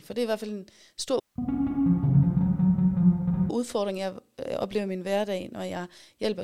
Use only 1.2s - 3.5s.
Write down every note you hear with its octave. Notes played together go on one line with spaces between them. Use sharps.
B3
C#4
C#4
F3
C#3
F#3
F3
F3
F#3
F#3
F#3
F3
F3
F#3